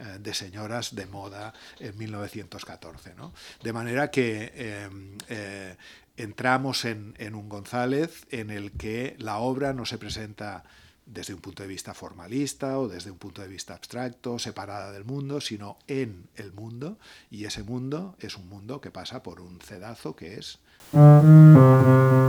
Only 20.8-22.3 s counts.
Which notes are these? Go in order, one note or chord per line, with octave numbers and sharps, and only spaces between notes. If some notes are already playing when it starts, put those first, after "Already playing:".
D3
D#3
C3
C3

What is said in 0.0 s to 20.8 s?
de señoras de moda en 1900 ¿no? De manera que em, eh, entramos en, un González en el que la obra no se presenta desde un punto de vista formalista o desde un punto de vista abstracto, separada del mundo, sino en el mundo, y ese mundo es un mundo que pasa por un cedazo que es